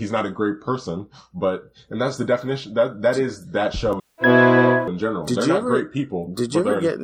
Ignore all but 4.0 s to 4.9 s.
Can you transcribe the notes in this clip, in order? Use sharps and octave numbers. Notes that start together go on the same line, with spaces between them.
B2 B3 E4 B4 C5 G#6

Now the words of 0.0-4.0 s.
He's not a great person, but, and that's the definition, that, that is that show